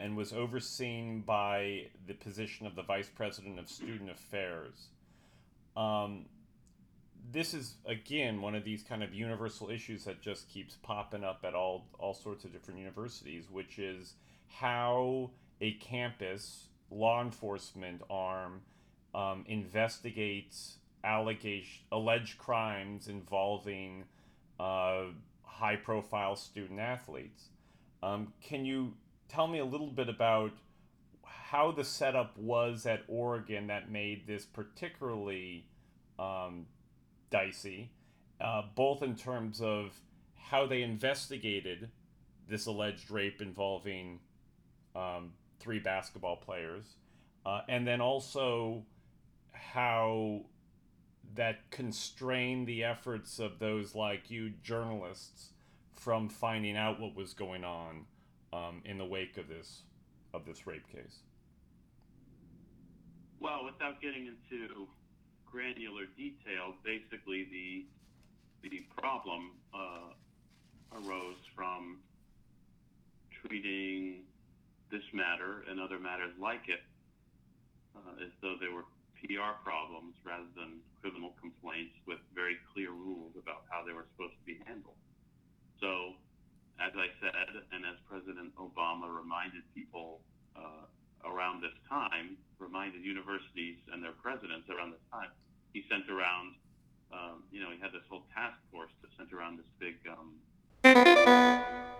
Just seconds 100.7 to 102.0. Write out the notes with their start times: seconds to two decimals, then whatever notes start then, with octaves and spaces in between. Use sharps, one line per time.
100.85 C4
100.95 B3
101.05 F4
101.16 D5
101.26 B3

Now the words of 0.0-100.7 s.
and was overseen by the position of the vice president of student affairs. Um, this is again one of these kind of universal issues that just keeps popping up at all all sorts of different universities, which is how a campus law enforcement arm um, investigates allegation alleged crimes involving uh, high profile student athletes. Um, can you tell me a little bit about how the setup was at Oregon that made this particularly um, dicey, uh, both in terms of how they investigated this alleged rape involving um, three basketball players, uh, and then also how that constrained the efforts of those like you journalists from finding out what was going on um, in the wake of this of this rape case. Well, without getting into granular detail, basically the the problem uh, arose from treating this matter and other matters like it uh, as though they were PR problems rather than criminal complaints with very clear rules about how they were supposed to be handled. So, as I said, and as President Obama reminded people uh, around this time, reminded universities and their presidents around this time, he sent around, um, you know, he had this whole task force that sent around this big, um,